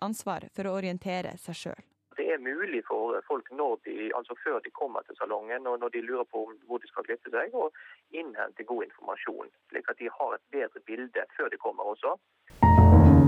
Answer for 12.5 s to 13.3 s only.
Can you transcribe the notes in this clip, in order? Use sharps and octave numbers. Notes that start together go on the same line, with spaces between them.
F1 A#5
F1
D#2
C#3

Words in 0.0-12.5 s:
ansvar for å orientere seg sjøl det er mulig for folk de, altså før de kommer til salongen og når de lurer på hvor de skal klippe seg, å innhente god informasjon. Slik at de har et bedre bilde før de kommer også.